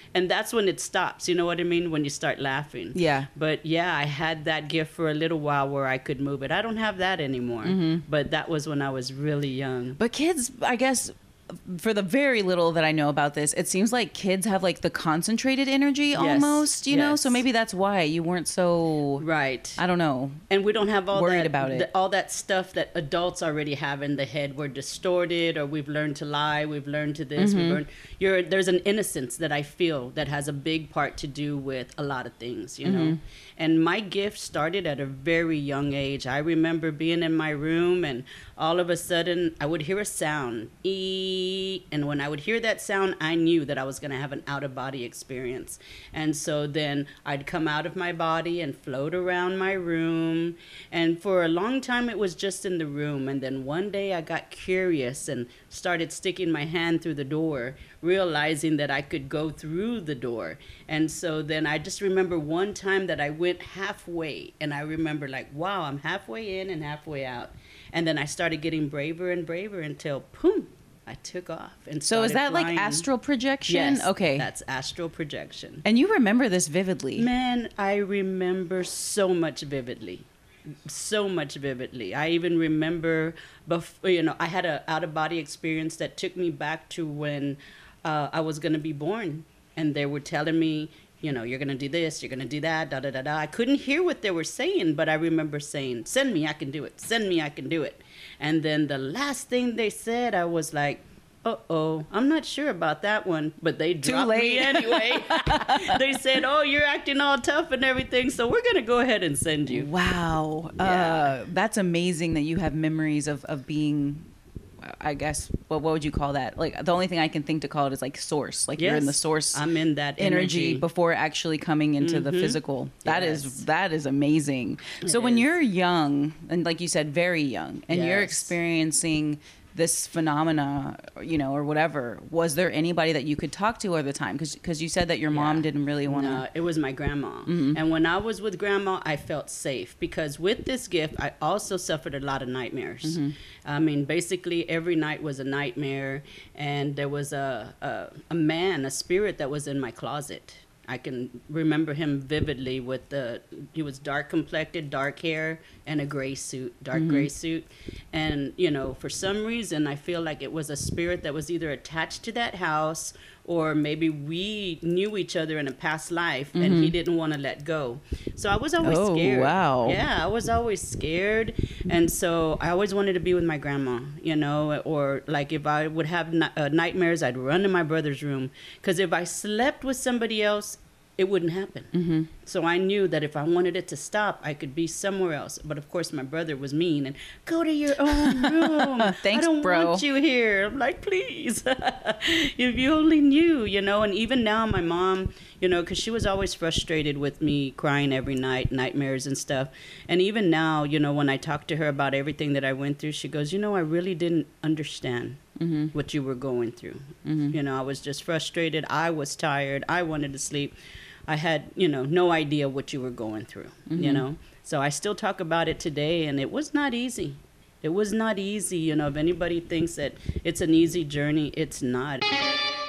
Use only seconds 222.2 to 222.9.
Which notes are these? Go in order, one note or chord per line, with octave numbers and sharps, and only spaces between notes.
G#4
C#4
D5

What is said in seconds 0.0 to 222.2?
And that's when it stops. You know what I mean? When you start laughing. Yeah. But yeah, I had that gift for a little while where I could move it. I don't have that anymore. Mm-hmm. But that was when I was really young. But kids, I guess, for the very little that I know about this, it seems like kids have like the concentrated energy almost, you know? So maybe that's why you weren't so, Right. I don't know. and we don't have all Worried that, about it. the- all that stuff that adults already have in the head. We're distorted, or we've learned to lie. We've learned to this. Mm-hmm. We've learned. You're, there's an innocence that I feel that has a big part to do with a lot of things, you know. And my gift started at a very young age. I remember being in my room, and all of a sudden, I would hear a sound, e, and when I would hear that sound, I knew that I was going to have an out of body experience. And so then I'd come out of my body and float around my room. And for a long time, it was just in the room. And then one day, I got curious and started sticking my hand through the door, realizing that I could go through the door. And so then I just remember one time that I went halfway, and I remember, like, wow, I'm halfway in and halfway out. And then I started getting braver and braver until, boom, I took off. And So is that like astral projection? Yes. Okay. That's astral projection. and you remember this vividly. Man, I remember so much vividly. So much vividly. I even remember before, you know, I had an out of body experience that took me back to when uh, I was going to be born. And they were telling me, you know, you're going to do this, you're going to do that, da da da da. I couldn't hear what they were saying, but I remember saying, send me, I can do it. Send me, I can do it. And then the last thing they said, I was like, uh oh, I'm not sure about that one. But they dropped late. me anyway. they said, oh, you're acting all tough and everything, so we're going to go ahead and send you. Wow. Yeah. Uh, that's amazing that you have memories of, of being, I guess, what, what would you call that? Like, the only thing I can think to call it is like source. Like, you're in the source I'm in that energy, energy. Mm-hmm. before actually coming into the physical. That is Yes. that is amazing. so It when is. you're young and like you said very young and you're experiencing this phenomena, you know, or whatever, was there anybody that you could talk to at the time? Because you said that your mom Yeah. didn't really want to. No, it was my grandma. Mm-hmm. And when I was with grandma, I felt safe because with this gift, I also suffered a lot of nightmares. Mm-hmm. I mean, basically, every night was a nightmare, and there was a, a, a man, a spirit that was in my closet. I can remember him vividly with the he was dark complected, dark hair, and a gray suit, dark gray mm-hmm. suit. And you know, for some reason, I feel like it was a spirit that was either attached to that house or maybe we knew each other in a past life and he didn't want to let go. So I was always Oh, scared. wow. Yeah, I was always scared. And so I always wanted to be with my grandma, you know, or like if I would have uh, nightmares, I'd run to my brother's room. Because if I slept with somebody else, it wouldn't happen. Mm-hmm. So I knew that if I wanted it to stop, I could be somewhere else. But of course, my brother was mean and go to your own room. Thanks, I don't bro. want you here. I'm like, please, if you only knew, you know. And even now, my mom, you know, because she was always frustrated with me crying every night, nightmares and stuff. And even now, you know, when I talk to her about everything that I went through, she goes, you know, I really didn't understand Mm-hmm. what you were going through. You know, I was just frustrated. I was tired. I wanted to sleep. I had, you know, no idea what you were going through, Mm-hmm. you know. So I still talk about it today, and it was not easy. It was not easy, you know. If anybody thinks that it's an easy journey, it's not.